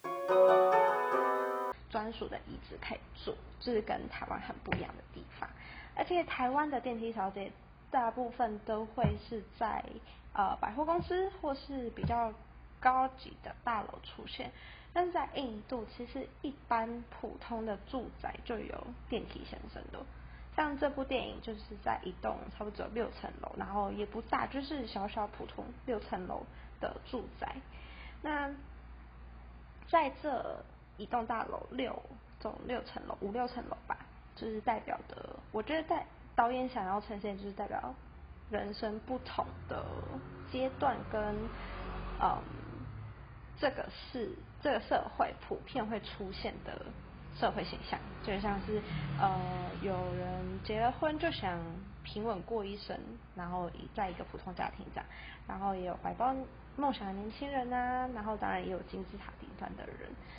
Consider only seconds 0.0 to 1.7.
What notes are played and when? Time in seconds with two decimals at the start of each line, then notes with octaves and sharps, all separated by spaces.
0.04 F4 C#5
0.28 F#3 B3 D#6
0.48 D5 E5 F#5 A5
0.72 G#4 A4 F#5
0.88 B3
1.11 B3 C4 G4 D#5